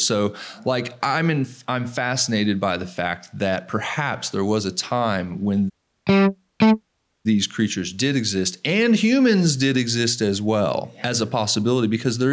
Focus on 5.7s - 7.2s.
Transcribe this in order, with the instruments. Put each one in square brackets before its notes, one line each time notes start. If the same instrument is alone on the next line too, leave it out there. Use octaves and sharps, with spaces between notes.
[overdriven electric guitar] G3
A3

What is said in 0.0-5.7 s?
So like I'm in I'm fascinated by the fact that perhaps there was a time when